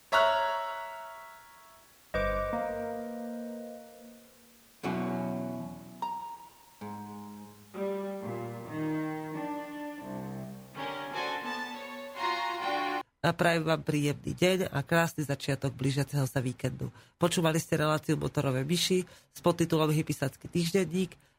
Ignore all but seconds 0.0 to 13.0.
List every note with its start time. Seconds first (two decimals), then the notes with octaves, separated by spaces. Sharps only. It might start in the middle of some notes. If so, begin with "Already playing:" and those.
0.12 C#5 E5 A#5 C#6 F6 F#6
2.14 G1 B4 C5 D#5 D6
2.53 A#3
4.83 E2 B2 F#3 C#4 F#4
6.02 A#5
6.81 G#2
7.74 G3
8.23 A#2
8.65 D#3
9.35 D4
10.01 C2
10.75 D3 C#4 G4 A#4
11.13 F#4 A4 C5 D5 G#5
11.43 B3 A5
11.74 C#5
12.16 F4 F#4 G#5 A#5 C6
12.60 D3 F4 F#4 G5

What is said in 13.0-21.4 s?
a prajem vám príjemný deň a krásny začiatok blížiaceho sa víkendu. Počúvali ste reláciu Motorové myši s podtitulom Hypisacký týždenník